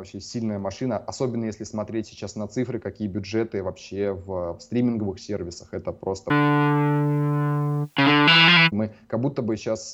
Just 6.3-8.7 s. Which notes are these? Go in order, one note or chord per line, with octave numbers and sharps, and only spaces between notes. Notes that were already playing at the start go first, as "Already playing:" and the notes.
Already playing: D3
C#3
D3
E3
F3
E3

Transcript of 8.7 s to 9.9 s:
мы как будто бы сейчас